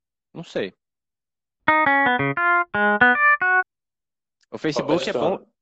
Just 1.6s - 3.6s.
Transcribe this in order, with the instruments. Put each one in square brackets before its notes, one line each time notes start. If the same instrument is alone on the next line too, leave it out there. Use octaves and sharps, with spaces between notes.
[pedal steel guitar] D#4
C#4
B3
C#3
F4
G#3
B3
D5
F#4